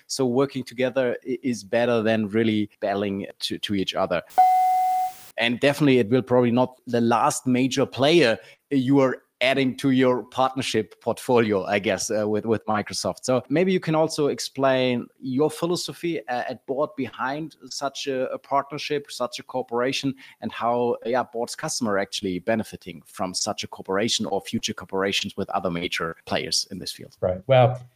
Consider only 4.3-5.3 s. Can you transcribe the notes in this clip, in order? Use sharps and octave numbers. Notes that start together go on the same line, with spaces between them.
F#5